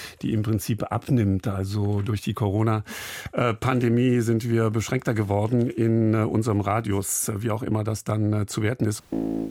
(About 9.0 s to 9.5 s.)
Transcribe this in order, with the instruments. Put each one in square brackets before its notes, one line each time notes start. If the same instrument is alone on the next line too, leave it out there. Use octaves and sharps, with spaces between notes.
[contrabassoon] A1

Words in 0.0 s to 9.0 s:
die im Prinzip abnimmt. Also durch die Corona-Pandemie sind wir beschränkter geworden in äh, unserem Radius, wie auch immer das dann äh, zu werten ist.